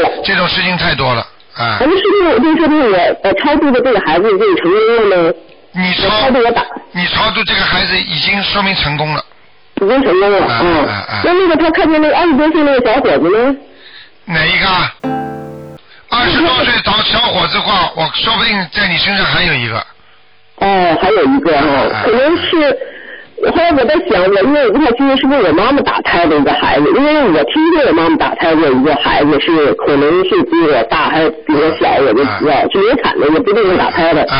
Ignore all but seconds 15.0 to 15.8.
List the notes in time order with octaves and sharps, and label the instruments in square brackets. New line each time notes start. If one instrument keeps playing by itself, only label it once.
[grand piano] F2 D3 A3 E4 [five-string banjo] C4